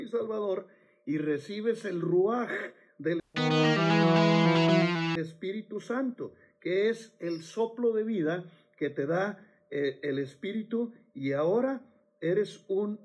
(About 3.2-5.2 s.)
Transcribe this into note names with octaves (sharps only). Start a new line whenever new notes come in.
D#3 B3
B3
A#3
E3 G3
G#3
F#3
G#3
F3
F#3
F#3
F3
E3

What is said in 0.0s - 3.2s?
y Salvador y recibes el ruaj del